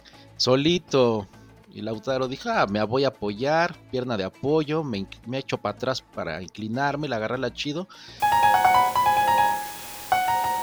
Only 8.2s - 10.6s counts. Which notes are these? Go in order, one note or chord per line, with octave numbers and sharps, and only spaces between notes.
G#5
A#5
G#5
F#5
F#5
B5
B5
G#5
G#5
A#5
G#5
F#5
A#5
A#5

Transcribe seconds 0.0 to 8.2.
solito. Y Lautaro dijo, ah, me voy a apoyar, pierna de apoyo, me, me echo para atrás para inclinarme, la agarrarla chido.